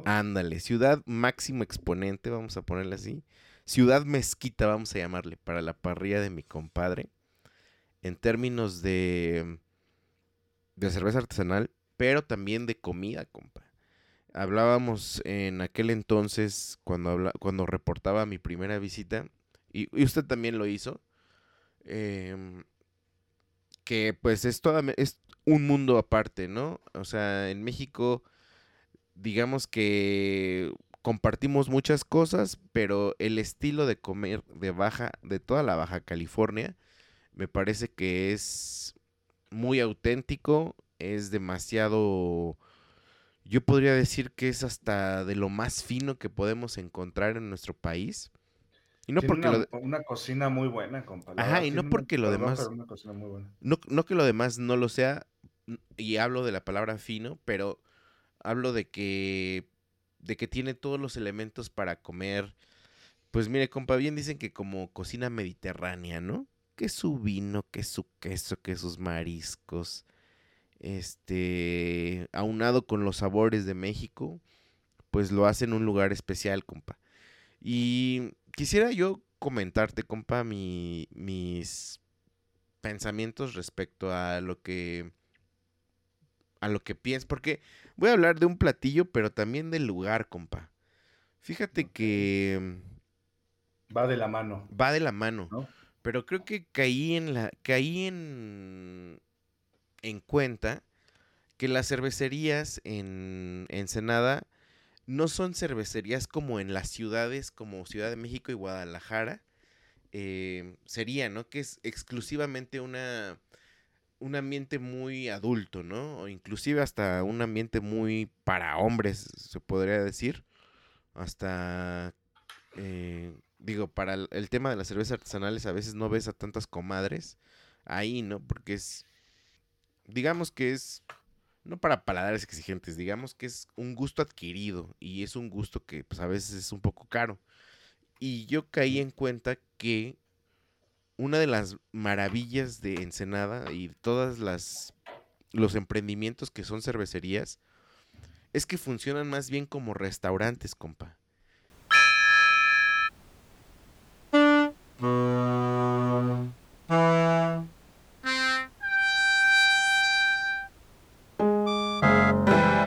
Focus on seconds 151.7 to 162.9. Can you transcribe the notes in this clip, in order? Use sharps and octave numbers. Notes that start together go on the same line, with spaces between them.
E6 G#6 A6 D7 D#7
D4
B2
E3
C4
G5
G#3
D6
F#1 G#3 G#4 C5 E5 F5
E3 G3 B4 G5